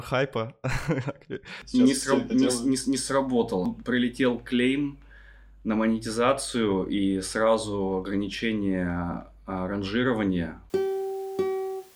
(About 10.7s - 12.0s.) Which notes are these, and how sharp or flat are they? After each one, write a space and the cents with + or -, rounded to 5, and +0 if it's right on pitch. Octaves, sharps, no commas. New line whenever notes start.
G4 -25
G4 -45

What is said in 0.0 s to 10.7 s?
хайпа. Не, сра... не, не, не сработал. Прилетел клейм на монетизацию и сразу ограничение ранжирования.